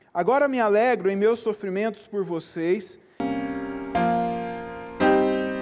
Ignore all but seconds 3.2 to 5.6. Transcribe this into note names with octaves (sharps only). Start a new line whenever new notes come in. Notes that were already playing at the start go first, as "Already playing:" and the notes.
Already playing: C3 G3 A#3 C#4
F3 A#3 F4
G3 C4 D#4 G4